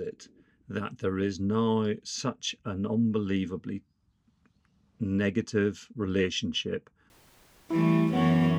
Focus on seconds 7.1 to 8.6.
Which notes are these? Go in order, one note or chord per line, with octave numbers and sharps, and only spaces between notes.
E3 G3 A3 E4
F#2 E3 B3 C#4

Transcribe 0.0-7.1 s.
it that there is now such an unbelievably negative relationship